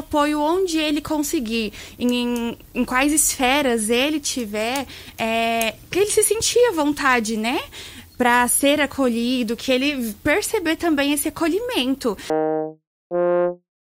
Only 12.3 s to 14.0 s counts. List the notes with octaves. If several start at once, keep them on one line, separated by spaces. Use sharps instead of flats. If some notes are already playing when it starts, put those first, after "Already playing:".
Already playing: D#3
F3